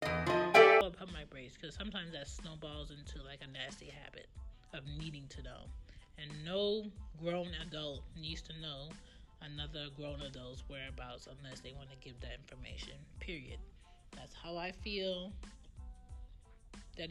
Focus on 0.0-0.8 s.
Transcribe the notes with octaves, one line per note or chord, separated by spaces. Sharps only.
E2 D#5
F3 D#5
G4 A4 D5 E5 G5 G#5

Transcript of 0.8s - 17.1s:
would put my brakes because sometimes that snowballs into like a nasty habit of needing to know. And no grown adult needs to know another grown adult's whereabouts unless they want to give that information. Period. That's how I feel. That